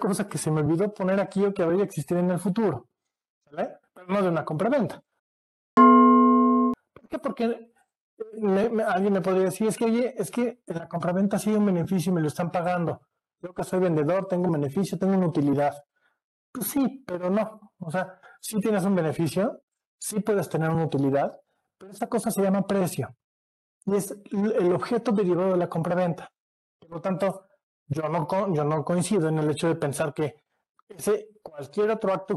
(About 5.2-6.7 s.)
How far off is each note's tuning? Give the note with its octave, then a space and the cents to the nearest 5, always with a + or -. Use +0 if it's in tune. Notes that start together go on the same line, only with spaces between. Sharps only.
B3 +0 A4 -40 C6 +30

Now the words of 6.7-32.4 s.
¿Por qué? Porque alguien me podría decir, es que, oye, es que la compraventa ha sido un beneficio y me lo están pagando. Yo que soy vendedor, tengo un beneficio, tengo una utilidad. Pues sí, pero no. O sea, sí tienes un beneficio, sí puedes tener una utilidad, pero esta cosa se llama precio. Y es el objeto derivado de la compraventa. Por lo tanto, yo no, yo no coincido en el hecho de pensar que ese, cualquier otro acto